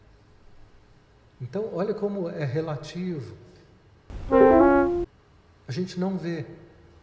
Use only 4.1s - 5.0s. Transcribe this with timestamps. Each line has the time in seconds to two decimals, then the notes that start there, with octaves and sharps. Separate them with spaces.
4.31 C4 A#4
4.41 A4
4.50 E4
4.60 C#4 F4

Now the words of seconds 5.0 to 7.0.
A gente não vê.